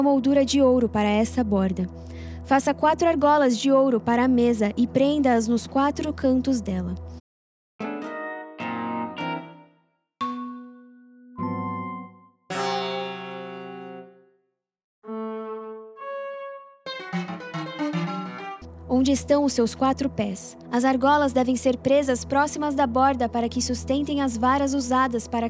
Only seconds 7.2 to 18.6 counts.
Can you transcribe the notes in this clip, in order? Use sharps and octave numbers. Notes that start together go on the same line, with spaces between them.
A3 B3 C#4 D4 G#4
D#4 F#4 A#4 D#5 E5
F#2 A#2 C4 D#4 A5
E3 C4 D4 E4 A#4
B3 C#6
G#2 F3 F#3 B3 C4 A5 C6
C3 F#3
A3
C#5
C5
F#4
F3
G#2
B4
D#3
C5
D4
E3
F#3
B2
G4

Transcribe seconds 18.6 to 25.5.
onde estão os seus quatro pés. As argolas devem ser presas próximas da borda para que sustentem as varas usadas para